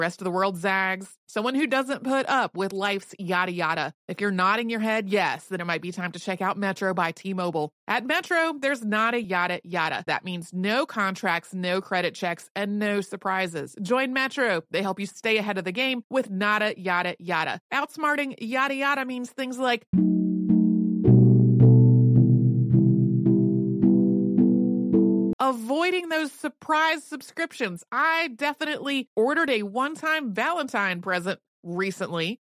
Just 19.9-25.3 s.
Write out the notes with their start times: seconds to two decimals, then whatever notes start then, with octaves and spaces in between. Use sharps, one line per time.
19.93 F#3 A3 D#4
20.49 F#3 A3 D#4
21.04 B2 G3 D#4 F#4 A4
21.60 B2 G3 D#4 F#4 A4
22.15 C3 D#3 G3 B3 E4
22.70 C3 D#3 G3 B3 E4
23.26 G3 B3 E4 G4
23.82 G3 B3 E4 G4
24.38 G3 B3 E4 A4
24.93 G3 B3 E4 A4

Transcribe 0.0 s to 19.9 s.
rest of the world zags? Someone who doesn't put up with life's yada yada? If you're nodding your head yes, then it might be time to check out Metro by T Mobile. At Metro, there's not a yada yada. That means no contracts, no credit checks, and no surprises. Join Metro. They help you stay ahead of the game with nada yada yada. Outsmarting yada yada means things like